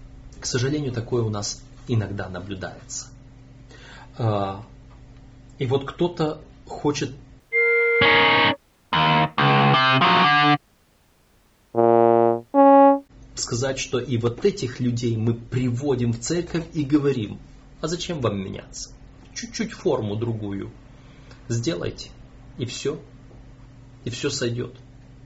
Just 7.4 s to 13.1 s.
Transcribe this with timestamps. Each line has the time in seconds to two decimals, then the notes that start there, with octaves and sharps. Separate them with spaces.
7.53 A#4 C7
8.02 C#4 D#4
8.93 D#2
9.38 C#2
9.74 C3
10.01 F3 F#3
10.24 D3
11.75 A#2
12.54 C#4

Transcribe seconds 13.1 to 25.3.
сказать, что и вот этих людей мы приводим в церковь и говорим, а зачем вам меняться? Чуть-чуть форму другую сделайте, и все. И все сойдет.